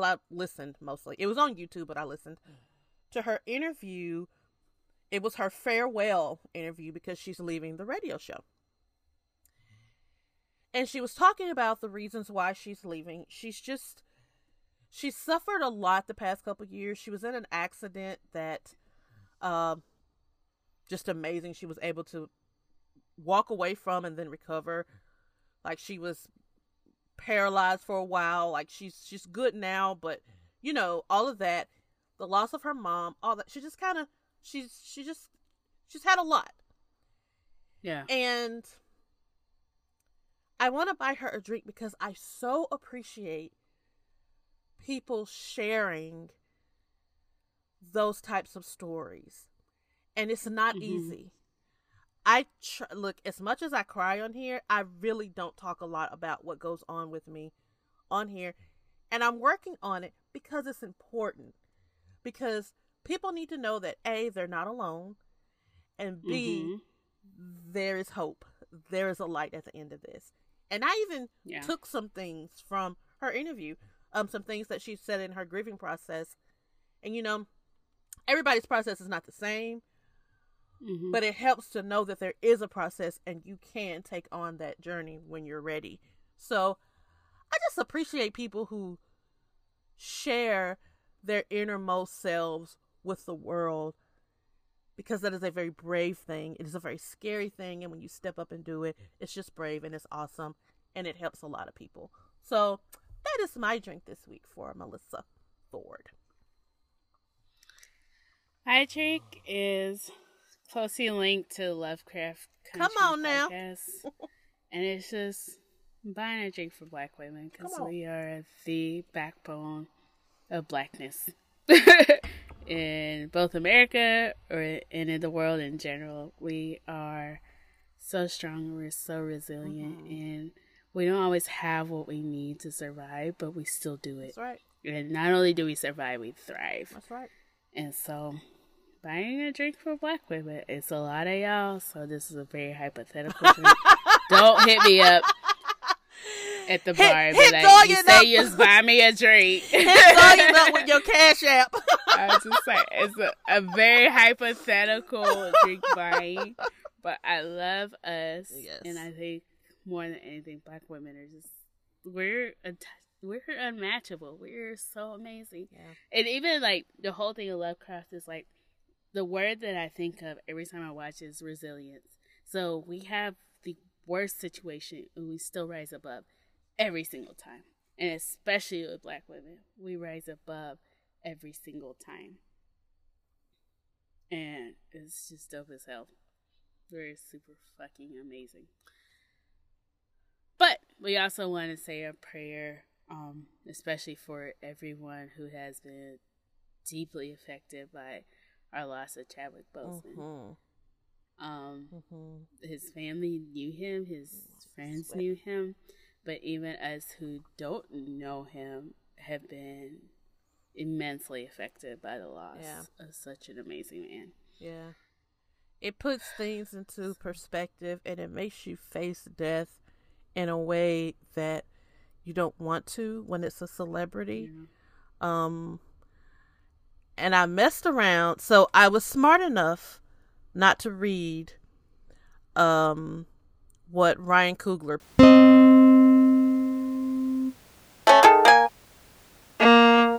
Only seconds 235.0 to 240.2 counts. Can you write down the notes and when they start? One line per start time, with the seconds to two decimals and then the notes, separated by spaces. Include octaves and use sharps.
235.19 C4 D#5
238.07 A3 C#4
238.23 D#3 G#4 A4
238.45 A#3 G#5
239.60 A#3